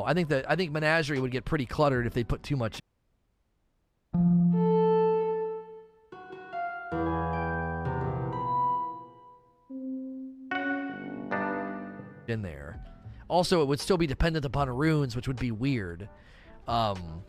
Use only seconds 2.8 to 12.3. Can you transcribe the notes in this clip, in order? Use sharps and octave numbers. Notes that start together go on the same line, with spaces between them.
F3
A4
F#4
F#4
F5
E2
G#5
G5
C3
A#1
B5
C4
C#4 F#4 F#5
G1
G2 D4 D#4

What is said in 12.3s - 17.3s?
in there. Also, it would still be dependent upon runes, which would be weird. Um,